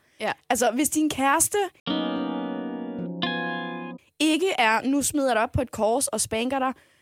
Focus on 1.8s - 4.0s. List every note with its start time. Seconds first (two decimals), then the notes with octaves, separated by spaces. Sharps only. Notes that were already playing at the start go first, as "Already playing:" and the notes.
1.87 F#3 A#3 B3 C#4 D#4
2.16 C#4
2.98 F3
3.23 B3 F4 G#5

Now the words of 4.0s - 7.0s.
ikke er, nu smider jeg dig op på et kors og spanker dig,